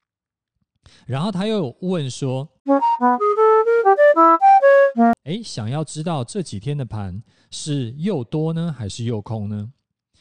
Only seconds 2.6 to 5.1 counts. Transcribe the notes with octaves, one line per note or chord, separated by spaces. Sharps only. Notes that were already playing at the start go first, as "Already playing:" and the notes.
C#4
A#5
B3
G#4
A4
A#4
G4
D5
E4
G5
C#5
A#3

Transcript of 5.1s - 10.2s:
诶，想要知道这几天的盘是又多呢，还是又空呢？